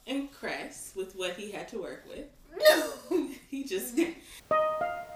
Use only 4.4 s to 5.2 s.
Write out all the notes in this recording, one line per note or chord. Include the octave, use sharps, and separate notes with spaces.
D#5
F5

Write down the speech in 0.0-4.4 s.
Impressed with what he had to work with. No, he just mm-hmm.